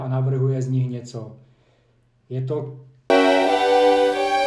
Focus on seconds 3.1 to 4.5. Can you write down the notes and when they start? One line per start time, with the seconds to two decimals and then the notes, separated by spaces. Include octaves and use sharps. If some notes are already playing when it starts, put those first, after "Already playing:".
Already playing: C#4 F#4 A#4 E5 G5
3.48 D4 G4 B4 F#5
4.16 C#5 G5